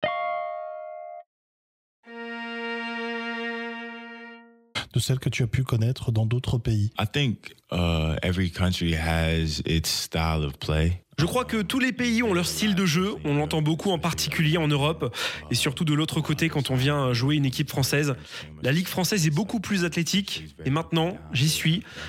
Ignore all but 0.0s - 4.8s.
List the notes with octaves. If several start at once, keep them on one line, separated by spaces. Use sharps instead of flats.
D#5 F5 C#6
A#3 A#4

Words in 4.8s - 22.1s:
de celle que tu as pu connaître dans d'autres pays? I think uh, every country has its style of play. Je crois que tous les pays ont leur style de jeu. On l'entend beaucoup en particulier en Europe et surtout de l'autre côté quand on vient jouer une équipe française. La ligue française est beaucoup plus athlétique et maintenant j'y suis